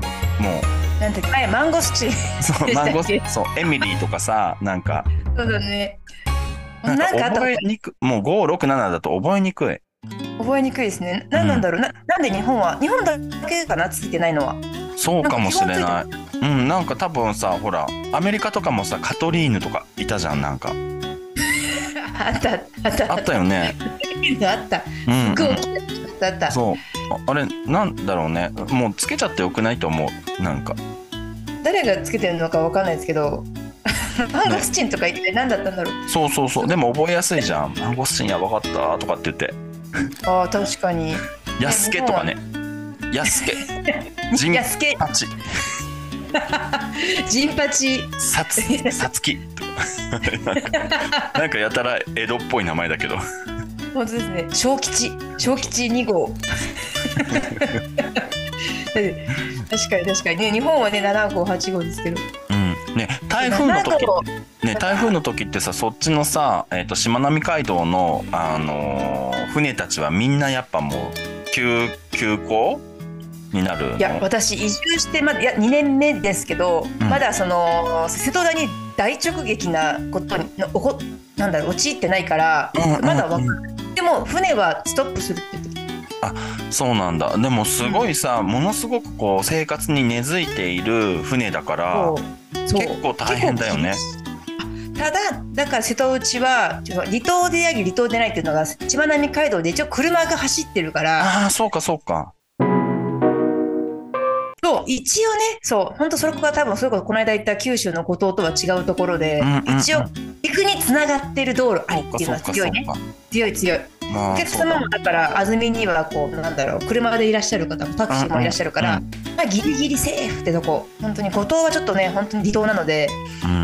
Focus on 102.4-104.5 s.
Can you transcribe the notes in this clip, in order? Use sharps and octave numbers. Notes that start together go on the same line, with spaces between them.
C3 F#3 B3 E4 G#4 B5
B3 D#4 F#4 A#4
C5 D6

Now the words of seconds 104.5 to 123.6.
そう一応ねそう本当それが多分それこそこの間言った九州の五島とは違うところで、うんうんうん一応陸につながってる道路ありっていうのは強いね。強い強いまあお客様もだから安曇にはこうなんだろう車でいらっしゃる方もタクシーもいらっしゃるから、うん。まあ、ギリギリセーフってとこ本当に五島はちょっとね本当に離島なのでうん。